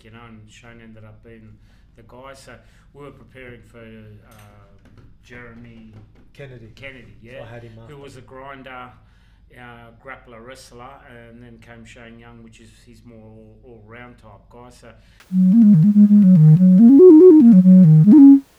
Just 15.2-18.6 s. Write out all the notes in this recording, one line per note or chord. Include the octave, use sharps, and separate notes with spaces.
F#3
A#3
G#3
D#3
G#3
G#3
G#3
F#3
D#3
F#3
A#3
C#4
F#4
D#4
F#4
D#4
A#3
F#3
F#3
D#3
G#3
D#4
C#4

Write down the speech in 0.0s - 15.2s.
You know, and Shane ended up being the guy. So we were preparing for uh, Jeremy Kennedy. Kennedy. Yeah, I had him who was a grinder. Uh, grappler wrestler, and then came Shane Young, which is he's more all, all round type guy. So,